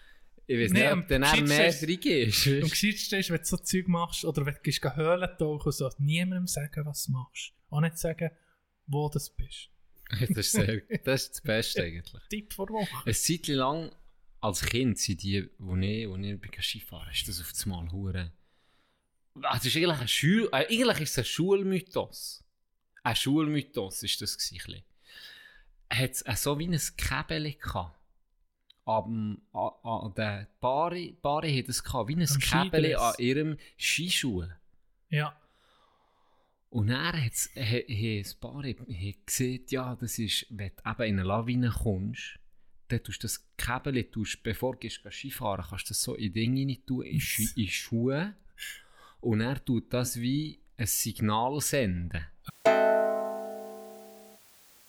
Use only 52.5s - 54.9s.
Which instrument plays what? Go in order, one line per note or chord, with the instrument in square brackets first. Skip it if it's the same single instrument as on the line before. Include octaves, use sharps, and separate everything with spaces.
[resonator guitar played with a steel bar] G#3 C4 F#4 A4 D#5 E5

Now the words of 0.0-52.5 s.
ich weiß Nee, nicht, ob dann er geschicktesten mehr drin ist. Am gescheitsten ist, wenn du so Zeug machst oder wenn du gehst Höhlen tauchen und so, niemandem sagen, was du machst. Auch nicht sagen, wo du bist. das, ist sehr, das ist das Beste eigentlich. Tipp vor Woche. Eine Zeit lang als Kind sind die, wo ich, wo ich bei Skifahren ist das auf das Mal hure. Ah, Das ist eigentlich ein Schul, äh, eigentlich ist es ein Schulmythos. Ein Schulmythos ist das gewesen. Hat es äh, so wie ein Käbeli gehabt. An, an den Paare, Paare hat es gehabt, wie ein Käbeli an ihrem Skischuh. Ja. Und dann hat ein paar gesehen, ja, das ist, wenn du eben in eine Lawine kommst, dann tust du das tust, bevor du gehst Skifahren kannst du das so in Dinge rein tun, in, Schu in Schuhe. Und er tut das wie ein Signal senden.